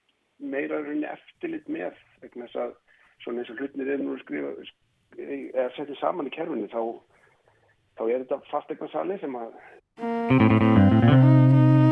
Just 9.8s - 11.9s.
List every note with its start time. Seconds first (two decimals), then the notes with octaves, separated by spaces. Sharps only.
9.99 A#3
10.30 C3 C4
10.40 A2
10.50 A2
10.61 A2 C4
10.76 G2
10.91 A2
11.02 A#2
11.08 D3
11.12 C3
11.22 D#4
11.53 D#4